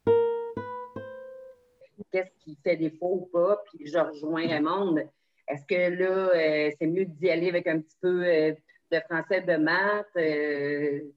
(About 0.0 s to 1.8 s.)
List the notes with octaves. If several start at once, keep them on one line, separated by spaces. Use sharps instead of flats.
A#4
B4
C5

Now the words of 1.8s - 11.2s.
qu'est-ce qui fait défaut ou pas. Puis je rejoins Raymond. Est-ce que là, c'est mieux d'y aller avec un petit peu de français, de maths?